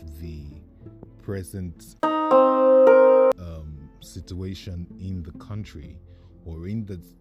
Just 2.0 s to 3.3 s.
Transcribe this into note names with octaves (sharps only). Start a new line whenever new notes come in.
D#4
C4
A#4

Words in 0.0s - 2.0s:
the present